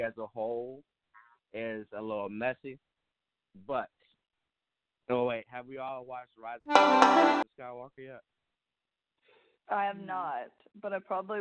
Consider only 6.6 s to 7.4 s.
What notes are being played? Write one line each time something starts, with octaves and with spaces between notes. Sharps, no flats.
D4
G3
C4
G3
E4
D4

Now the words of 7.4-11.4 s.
of Skywalker yet? I have not, but I probably